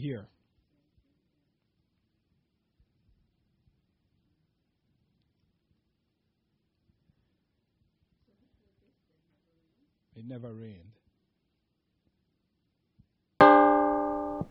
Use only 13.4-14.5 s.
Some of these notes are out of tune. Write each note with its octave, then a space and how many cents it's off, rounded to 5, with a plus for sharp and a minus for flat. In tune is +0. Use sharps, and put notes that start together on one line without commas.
D4 +10 G4 +45 C5 +0